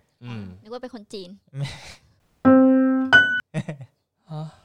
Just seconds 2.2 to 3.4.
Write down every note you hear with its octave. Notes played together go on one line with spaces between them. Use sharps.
C4
F#6